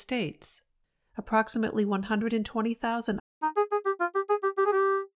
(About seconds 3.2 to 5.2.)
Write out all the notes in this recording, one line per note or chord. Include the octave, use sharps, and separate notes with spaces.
D#4
G#4
G#4
G4
F4
G4
G#4
G4
G4
G#4
G4